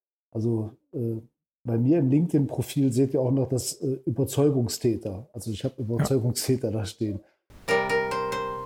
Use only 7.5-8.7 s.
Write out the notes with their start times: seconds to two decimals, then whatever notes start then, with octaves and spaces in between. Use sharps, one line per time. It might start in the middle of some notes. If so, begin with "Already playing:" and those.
7.68 C3 G3 A#4
7.89 A#4
8.11 C5
8.32 C5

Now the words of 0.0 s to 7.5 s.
Also äh, bei mir im LinkedIn-Profil seht ihr auch noch das äh, Überzeugungstäter. Also ich habe Überzeugungstäter ja. da stehen.